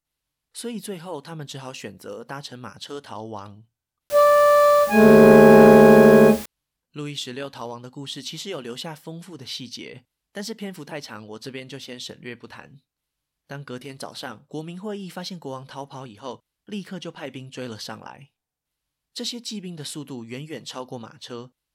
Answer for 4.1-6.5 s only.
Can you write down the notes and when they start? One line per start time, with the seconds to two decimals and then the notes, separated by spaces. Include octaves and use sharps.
4.13 D5
4.90 D#2 G#3 A3 G#5